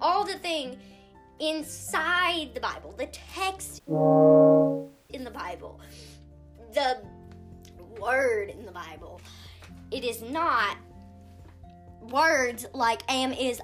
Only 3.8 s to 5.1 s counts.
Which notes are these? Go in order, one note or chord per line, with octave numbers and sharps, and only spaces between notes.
D#3 C#4